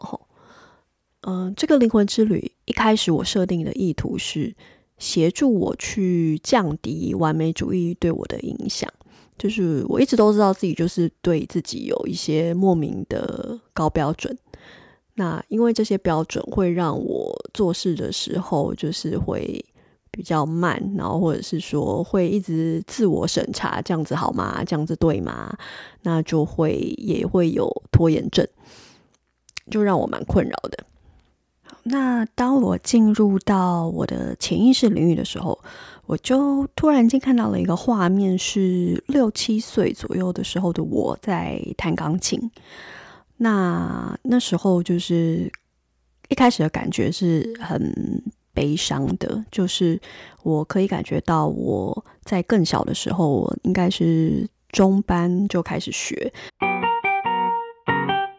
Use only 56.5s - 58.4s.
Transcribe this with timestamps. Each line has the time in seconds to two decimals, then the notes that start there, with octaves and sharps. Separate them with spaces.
56.62 F#3 B3 G4 G5
56.83 A#4 A#5
57.04 G4 G5
57.25 F#3 B3 A#4 A#5
57.88 C#3 F#3 B3 A#4 A#5
58.09 G4 G5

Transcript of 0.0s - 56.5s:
哈，嗯，这个灵魂之旅一开始我设定的意图是协助我去降低完美主义对我的影响。就是我一直都知道自己就是对自己有一些莫名的高标准，那因为这些标准会让我做事的时候就是会比较慢，然后或者是说会一直自我审查，这样子好吗？这样子对吗？那就会也会有拖延症，就让我蛮困扰的。那当我进入到我的潜意识领域的时候，我就突然间看到了一个画面，是六七岁左右的时候的我在弹钢琴。那那时候就是一开始的感觉是很悲伤的，就是我可以感觉到我在更小的时候，我应该是中班就开始学，